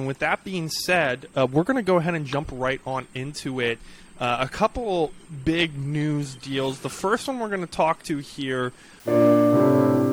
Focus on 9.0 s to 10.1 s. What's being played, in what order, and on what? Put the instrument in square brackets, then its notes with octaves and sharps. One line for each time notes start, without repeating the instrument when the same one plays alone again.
[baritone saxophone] A#2 [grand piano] D4
[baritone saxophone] A2 [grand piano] C3